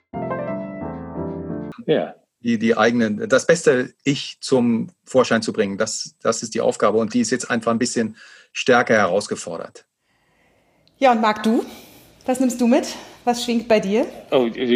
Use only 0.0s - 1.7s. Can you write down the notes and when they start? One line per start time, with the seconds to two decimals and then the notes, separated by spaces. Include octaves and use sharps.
0.13 C2 C3 F3 A3 F5
0.22 E5
0.30 C5
0.38 D5
0.47 G1 G2 D3 E5
0.81 E2 E3 A3 C4
1.14 F2 E3 G3 D4
1.49 D3 F3 A3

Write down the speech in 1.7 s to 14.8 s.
ja die, die eigenen, das beste Ich zum Vorschein zu bringen. Das, das ist die Aufgabe und die ist jetzt einfach ein bisschen stärker herausgefordert. Ja, und Marc, du? Was nimmst du mit? Was schwingt bei dir? Oh,